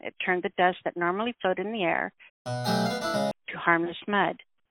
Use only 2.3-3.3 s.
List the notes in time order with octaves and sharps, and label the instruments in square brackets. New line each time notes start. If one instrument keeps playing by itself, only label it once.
[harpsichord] B2
B2 F#3 A3 G4 G#5 D#6
B3 F5
D4 E4
C#3 G#3